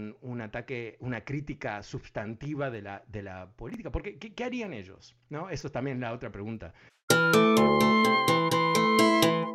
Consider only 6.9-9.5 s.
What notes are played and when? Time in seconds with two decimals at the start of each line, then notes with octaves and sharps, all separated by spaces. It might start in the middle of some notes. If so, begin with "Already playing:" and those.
7.10 E3 F6
7.33 A3 D6
7.57 D2 C6
7.80 A3
8.05 C3
8.28 E3
8.51 E3 C6
8.75 A3
8.99 E4
9.22 E3